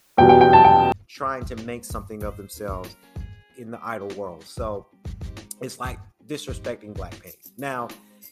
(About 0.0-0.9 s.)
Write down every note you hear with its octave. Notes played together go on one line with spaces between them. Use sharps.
E2 B2 G3 G5
G5
G5
A5
G5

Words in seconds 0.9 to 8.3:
trying to make something of themselves in the idol world. So it's like disrespecting Blackpink. Now,